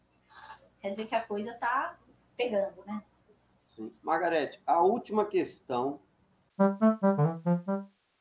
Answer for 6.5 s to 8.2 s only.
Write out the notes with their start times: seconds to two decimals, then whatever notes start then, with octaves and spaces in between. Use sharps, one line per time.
6.59 G3
6.81 A3
7.03 G3
7.18 D3
7.25 E3
7.46 F3
7.68 G3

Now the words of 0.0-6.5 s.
Quer dizer que a coisa está pegando, né? Margarete, a última questão